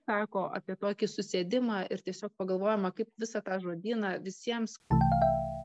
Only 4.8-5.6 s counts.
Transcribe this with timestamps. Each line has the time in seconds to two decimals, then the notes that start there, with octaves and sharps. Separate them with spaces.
4.90 C2 C3 E3 A3 A5
5.01 G5
5.12 F5
5.22 E5 G5